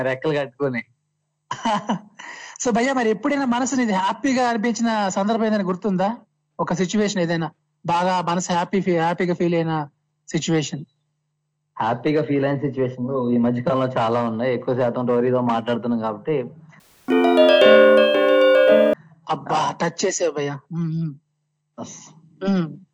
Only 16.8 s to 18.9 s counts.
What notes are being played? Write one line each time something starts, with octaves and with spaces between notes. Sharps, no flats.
C4 F4 A4
F5
D#5
D5
A3 D4 G4 C5
D5
D4 G4 C5
C5
C5
D5
A3 D4 A4 D#5